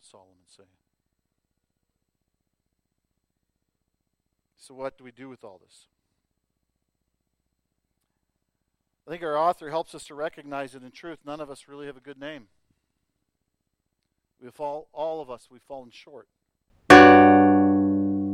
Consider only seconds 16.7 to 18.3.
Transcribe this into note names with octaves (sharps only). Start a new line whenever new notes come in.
G2 F#4 C#5 D5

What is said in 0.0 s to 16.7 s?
what Solomon's saying. So, what do we do with all this? I think our author helps us to recognize that in truth, none of us really have a good name. We fall, all of us, we've fallen short.